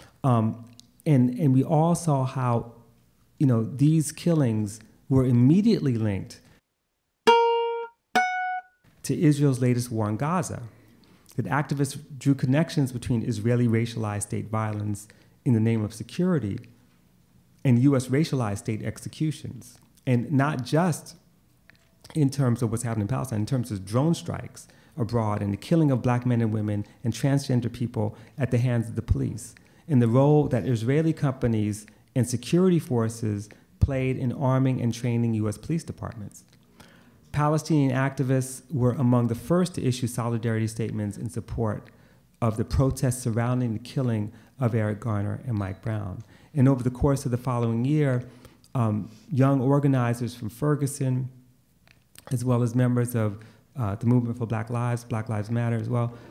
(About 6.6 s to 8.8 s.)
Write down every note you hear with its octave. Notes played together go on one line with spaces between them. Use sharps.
A#4
F#5